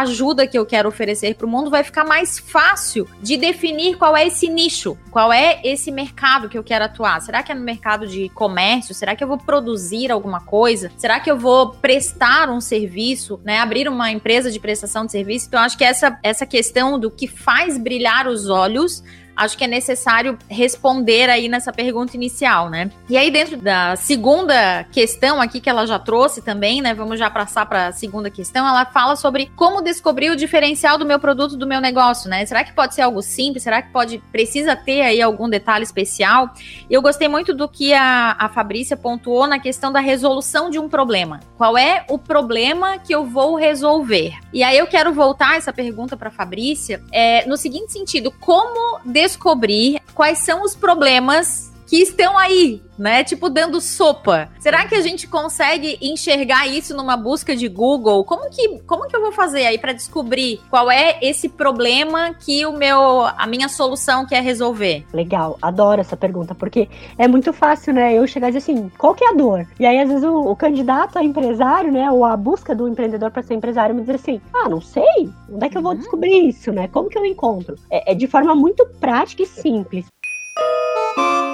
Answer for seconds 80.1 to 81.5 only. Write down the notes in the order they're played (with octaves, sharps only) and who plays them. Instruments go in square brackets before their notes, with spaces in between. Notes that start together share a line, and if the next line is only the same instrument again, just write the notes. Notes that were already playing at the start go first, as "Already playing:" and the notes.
[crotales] D#7
[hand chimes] B4 D#5 E5 [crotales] D#6
[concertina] A4
[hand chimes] C#4 C#5 D7 [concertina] F4 D6 [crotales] E7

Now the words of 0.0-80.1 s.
ajuda que eu quero oferecer para o mundo, vai ficar mais fácil de definir qual é esse nicho, qual é esse mercado que eu quero atuar. Será que é no mercado de comércio? Será que eu vou produzir alguma coisa? Será que eu vou prestar um serviço, né? Abrir uma empresa de prestação de serviço? Então, acho que essa, essa questão do que faz brilhar os olhos acho que é necessário responder aí nessa pergunta inicial, né? E aí, dentro da segunda questão aqui que ela já trouxe também, né? Vamos já passar para a segunda questão. Ela fala sobre como descobrir o diferencial do meu produto, do meu negócio, né? Será que pode ser algo simples? Será que pode precisa ter aí algum detalhe especial? Eu gostei muito do que a, a Fabrícia pontuou na questão da resolução de um problema. Qual é o problema que eu vou resolver? E aí eu quero voltar essa pergunta para Fabrícia é, no seguinte sentido: como descobrir quais são os problemas que estão aí, né? Tipo, dando sopa. Será que a gente consegue enxergar isso numa busca de Google? Como que, como que eu vou fazer aí para descobrir qual é esse problema que o meu, a minha solução quer resolver? Legal, adoro essa pergunta, porque é muito fácil, né? Eu chegar e dizer assim, qual que é a dor? E aí, às vezes, o, o candidato a empresário, né? Ou a busca do empreendedor para ser empresário me dizer assim, ah, não sei, onde é que eu vou uhum. descobrir isso, né? Como que eu encontro? É, é de forma muito prática e simples.